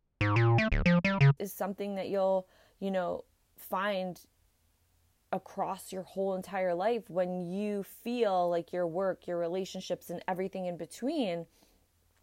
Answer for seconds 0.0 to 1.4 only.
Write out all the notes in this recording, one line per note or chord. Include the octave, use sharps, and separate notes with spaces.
G#2
A#2
A3
D1
F3
G3
C#3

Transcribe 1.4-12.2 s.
is something that you'll, you know, find across your whole entire life when you feel like your work, your relationships, and everything in between